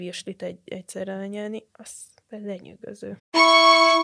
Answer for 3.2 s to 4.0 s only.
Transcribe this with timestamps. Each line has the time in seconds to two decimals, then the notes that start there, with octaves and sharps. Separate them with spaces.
3.35 E4 C#6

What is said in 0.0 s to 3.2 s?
virslit egy, egyszerre lenyelni, az lenyűgöző.